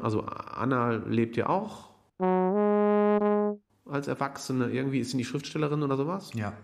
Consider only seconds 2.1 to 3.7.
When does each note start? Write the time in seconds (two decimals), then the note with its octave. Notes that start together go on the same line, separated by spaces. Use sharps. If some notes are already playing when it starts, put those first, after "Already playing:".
2.21 F#3
2.54 G#3
3.21 G#3